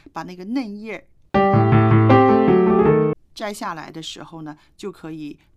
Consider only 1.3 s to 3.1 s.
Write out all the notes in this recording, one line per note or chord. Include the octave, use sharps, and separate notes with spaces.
G3 G4
A2
A2
A2
C4 G4
A3
F#3
A3 G4
G#4
D#3 A4